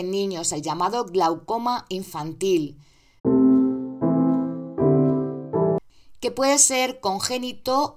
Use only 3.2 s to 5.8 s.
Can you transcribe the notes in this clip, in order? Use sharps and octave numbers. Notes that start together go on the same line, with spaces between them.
C3 A3 C4 A4
E3 A3 C4 E4
D3 C4 E4 G4
E3 G3 E4 A4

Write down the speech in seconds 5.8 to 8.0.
que puede ser congénito